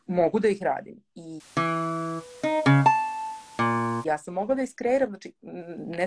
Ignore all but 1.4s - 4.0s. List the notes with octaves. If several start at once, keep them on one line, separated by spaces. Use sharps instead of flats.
E3
D#4
C#3
A5
A#2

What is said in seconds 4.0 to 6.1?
ja sam mogla da iskreiram, znači ne